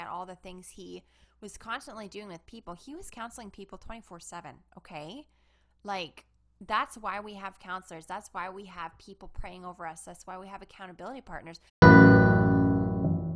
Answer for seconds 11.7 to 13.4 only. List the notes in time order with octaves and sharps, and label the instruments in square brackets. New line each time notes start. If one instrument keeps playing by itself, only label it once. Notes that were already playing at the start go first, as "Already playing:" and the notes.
[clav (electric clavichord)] A1 F#2 B4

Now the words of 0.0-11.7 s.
at all the things he was constantly doing with people. He was counseling people 24 7, okay? Like, that's why we have counselors. That's why we have people praying over us. That's why we have accountability partners.